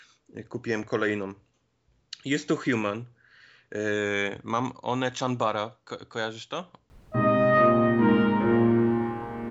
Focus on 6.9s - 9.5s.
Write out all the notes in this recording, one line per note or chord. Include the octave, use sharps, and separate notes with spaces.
G#2 C3 D#5
A#2
G#2 A#4
A#2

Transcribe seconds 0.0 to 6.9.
y, kupiłem kolejną. Jest to Human. Y, Mam One Chanbara, Ko kojarzysz to?